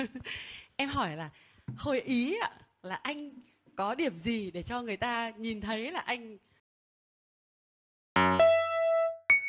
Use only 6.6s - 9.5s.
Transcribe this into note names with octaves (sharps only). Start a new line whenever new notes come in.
F#2
E5
C#7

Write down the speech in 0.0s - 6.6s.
Em hỏi là hồi ý là anh có điểm gì để cho người ta nhìn thấy là anh